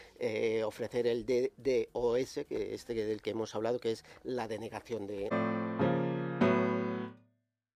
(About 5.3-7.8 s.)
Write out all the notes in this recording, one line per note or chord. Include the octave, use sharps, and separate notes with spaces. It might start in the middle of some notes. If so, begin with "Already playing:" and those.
Already playing: A2 F3 A3 C4 D5
C#3 F3 A#3
A2 F#3 B3